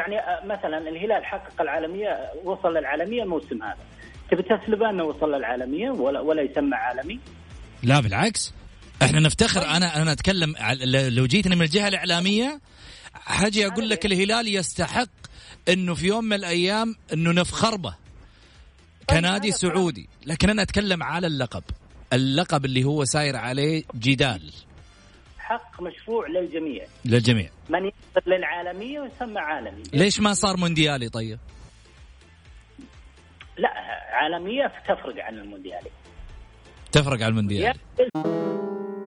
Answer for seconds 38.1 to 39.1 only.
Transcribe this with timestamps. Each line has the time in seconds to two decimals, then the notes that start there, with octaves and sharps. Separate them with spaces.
38.15 D#3
38.24 E3 G#3
38.40 G3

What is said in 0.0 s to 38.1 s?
يعني آه، مثلا الهلال حقق العالمية وصل للعالمية الموسم هذا. تبي تسلبه أنه وصل للعالمية ولا, ولا يسمى عالمي؟ لا بالعكس. إحنا نفتخر أنا أنا أتكلم لو جيتني من الجهة الإعلامية حاجي أقول لك الهلال يستحق إنه في يوم من الأيام إنه نفخر به. كنادي سعودي. لكن أنا أتكلم على اللقب. اللقب اللي هو ساير عليه جدال. حق مشروع للجميع. للجميع. من يصل للعالمية ويسمى عالمي. ليش ما صار مونديالي طيب؟ لا عالمية تفرق عن المونديالي. تفرق عن المونديال